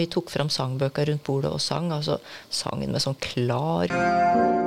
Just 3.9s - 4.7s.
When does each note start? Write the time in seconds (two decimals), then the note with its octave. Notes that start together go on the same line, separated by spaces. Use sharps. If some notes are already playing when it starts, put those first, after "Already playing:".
Already playing: C#2 C3 E3 F3
4.32 F#3 A#3 D4